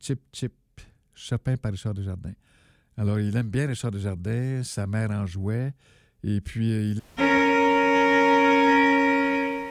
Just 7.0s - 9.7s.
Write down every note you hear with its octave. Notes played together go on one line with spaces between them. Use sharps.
C#4 A#4